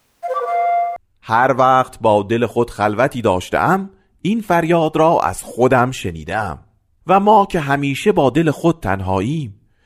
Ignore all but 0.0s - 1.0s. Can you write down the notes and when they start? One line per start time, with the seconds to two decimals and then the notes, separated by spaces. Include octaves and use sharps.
0.23 F5
0.29 C5
0.35 D6
0.41 B4
0.47 F5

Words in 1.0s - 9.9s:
هر وقت با دل خود خلوتی داشتم این فریاد را از خودم شنیدم و ما که همیشه با دل خود تنهاییم